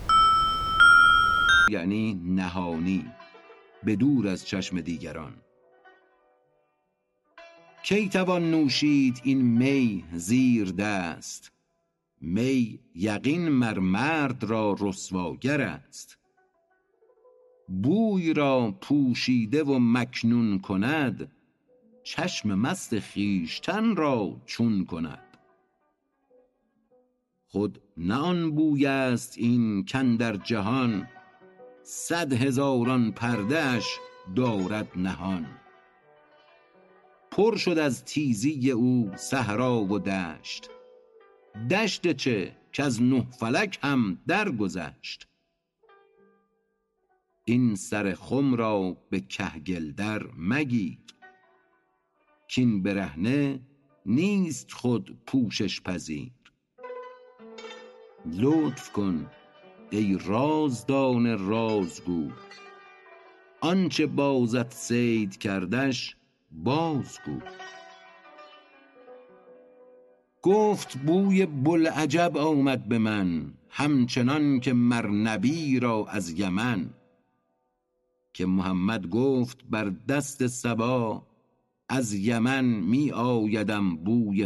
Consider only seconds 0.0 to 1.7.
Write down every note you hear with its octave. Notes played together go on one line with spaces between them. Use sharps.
E6
F6
G6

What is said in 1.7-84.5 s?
یعنی نهانی. به دور از چشم دیگران. کی توان نوشید این می زیر دست؟ می یقین مر مرد را رسواگر است. بوی را پوشیده و مکنون کند چشم مست خویشتن را چون کند. خود نه آن بوی است این کاندر جهان صد هزاران پرده اش دارد نهان. پر شد از تیزی او صحرا و دشت. دشت چه کز نه فلک هم درگذشت. این سر خم را به کهگل در مگیر. کین برهنه نیست خود پوشش پذیر. لطف کن ای رازدان رازگو. آنچه بازت صید کردش بازگو. گفت بوی بوالعجب آمد به من همچنان که مر نبی را از یمن. که محمد گفت بر دست صبا از یمن می آیدم بوی